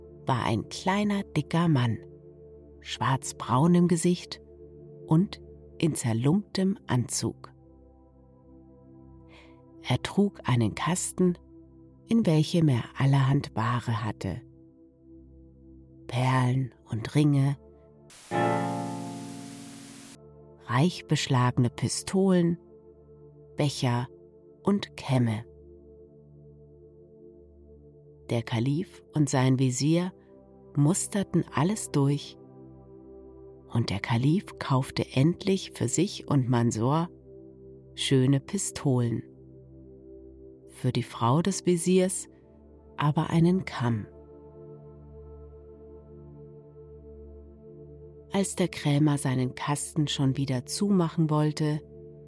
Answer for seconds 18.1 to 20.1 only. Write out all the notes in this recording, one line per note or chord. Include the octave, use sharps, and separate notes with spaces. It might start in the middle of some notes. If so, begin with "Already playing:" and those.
A#2 C#3 F3 A3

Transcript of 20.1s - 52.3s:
reich beschlagene Pistolen, Becher und Kämme. Der Kalif und sein Visier musterten alles durch, und der Kalif kaufte endlich für sich und Mansor schöne Pistolen, für die Frau des Visiers aber einen Kamm. Als der Krämer seinen Kasten schon wieder zumachen wollte,